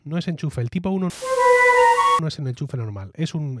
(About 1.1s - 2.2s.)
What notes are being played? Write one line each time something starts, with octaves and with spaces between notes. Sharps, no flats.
C5
B4
A#5
C#6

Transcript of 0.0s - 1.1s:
no es enchufe. El tipo 1